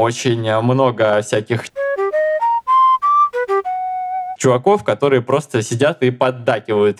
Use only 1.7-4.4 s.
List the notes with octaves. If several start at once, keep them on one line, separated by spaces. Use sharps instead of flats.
C#5
G4
D#5
A#5
C6
D6
B4
G4
F#5